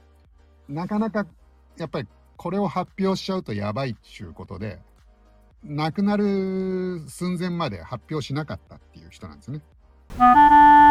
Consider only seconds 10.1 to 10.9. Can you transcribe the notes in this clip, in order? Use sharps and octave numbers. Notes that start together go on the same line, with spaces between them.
B3
D4
D4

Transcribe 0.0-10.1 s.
なかなかやっぱりこれを発表しちゃうとやばいっていうことで亡くなる寸前まで発表しなかったっていう人なんですね。